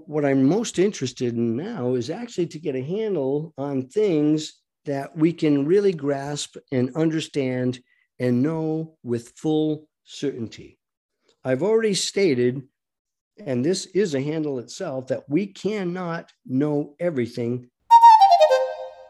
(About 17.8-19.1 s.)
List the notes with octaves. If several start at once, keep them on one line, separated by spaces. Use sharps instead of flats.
A#5
A#5
A5
G5
F5
D#5
C5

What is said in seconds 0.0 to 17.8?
what I'm most interested in now is actually to get a handle on things that we can really grasp and understand and know with full certainty. I've already stated, and this is a handle itself, that we cannot know everything